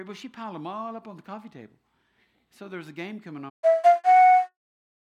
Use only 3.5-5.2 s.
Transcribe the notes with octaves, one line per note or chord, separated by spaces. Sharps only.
E5
F5
F#5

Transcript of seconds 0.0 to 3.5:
But she piled them all up on the coffee table. So there was a game coming on.